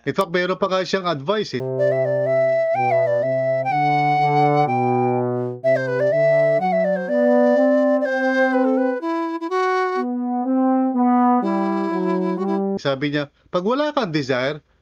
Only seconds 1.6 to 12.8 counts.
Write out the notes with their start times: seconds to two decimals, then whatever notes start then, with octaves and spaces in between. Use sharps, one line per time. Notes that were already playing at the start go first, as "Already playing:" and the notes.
Already playing: C3
1.78 D5
1.91 E5
2.05 D5
2.26 E5
2.75 B2 G5
2.91 E5
3.06 D5
3.23 C3 E5
3.64 G5
3.70 D3 F#5
4.19 D3
4.67 B2 G5
5.63 C3 E5
5.76 C5
5.87 B4
6.00 D5
6.11 D3 E5
6.60 F#3 F#5
6.72 E5
6.84 D5
6.96 C5
7.08 B3 D5
7.57 C4
8.00 D5
8.05 C4 C5
8.53 B4
8.65 A4
8.77 B4
9.01 E4
9.40 E4
9.49 F#4
9.97 B3
10.45 C4
10.94 B3
11.42 G3 E4
11.90 F#3
12.37 G3 F#4
12.46 E4